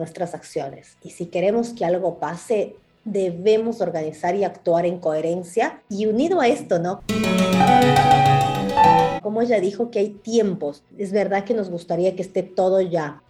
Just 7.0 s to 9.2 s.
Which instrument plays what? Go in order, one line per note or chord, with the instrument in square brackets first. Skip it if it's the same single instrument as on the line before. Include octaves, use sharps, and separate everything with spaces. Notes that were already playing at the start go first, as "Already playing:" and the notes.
[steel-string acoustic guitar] A3
F#3
F#3
C#3
[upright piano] G5
[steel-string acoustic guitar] B3 [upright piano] F#5
[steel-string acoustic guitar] C#3
[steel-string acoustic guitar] C#3 [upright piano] G5
[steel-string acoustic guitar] C#3 [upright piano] G5
[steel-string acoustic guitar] C#3
C#3
G2
C#4
[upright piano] A5
[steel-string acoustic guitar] E3 [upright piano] G5
[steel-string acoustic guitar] C#4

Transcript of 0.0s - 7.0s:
nuestras acciones? Y si queremos que algo pase, debemos organizar y actuar en coherencia. Y unido a esto, ¿no?